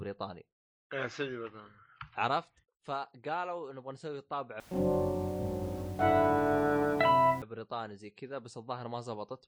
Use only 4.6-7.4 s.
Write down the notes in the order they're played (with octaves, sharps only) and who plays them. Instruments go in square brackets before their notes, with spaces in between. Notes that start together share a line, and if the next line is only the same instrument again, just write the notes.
[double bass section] F#1 F2 [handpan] F#3 C4 D4
[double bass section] G#1 F#2
[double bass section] F#1 G#2 [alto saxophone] D3 [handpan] E4 E5 F#5
[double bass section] C3 [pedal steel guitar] E5 B5